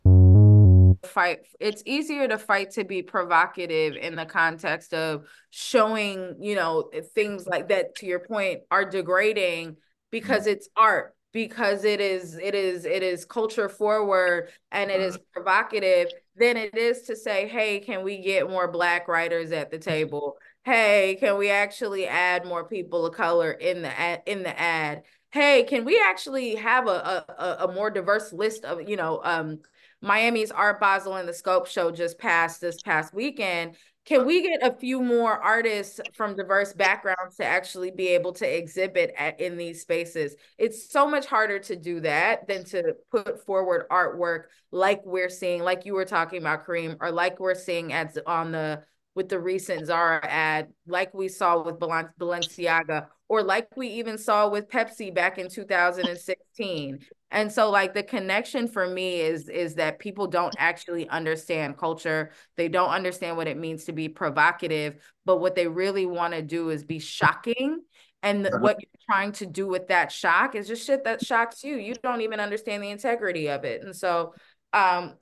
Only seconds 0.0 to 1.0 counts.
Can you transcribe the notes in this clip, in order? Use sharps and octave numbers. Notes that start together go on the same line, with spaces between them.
F#2
G#2
F#2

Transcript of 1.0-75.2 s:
fight. It's easier to fight to be provocative in the context of showing, you know, things like that. To your point, are degrading because it's art because it is it is it is culture forward and it is provocative than it is to say hey can we get more black writers at the table hey can we actually add more people of color in the ad in the ad hey, can we actually have a, a, a more diverse list of, you know, um, Miami's Art Basel and the Scope Show just passed this past weekend. Can we get a few more artists from diverse backgrounds to actually be able to exhibit at, in these spaces? It's so much harder to do that than to put forward artwork like we're seeing, like you were talking about, Kareem, or like we're seeing at on the with the recent Zara ad, like we saw with Balenciaga, or like we even saw with Pepsi back in 2016. And so like the connection for me is is that people don't actually understand culture. They don't understand what it means to be provocative, but what they really want to do is be shocking. And what you're trying to do with that shock is just shit that shocks you. You don't even understand the integrity of it. And so um,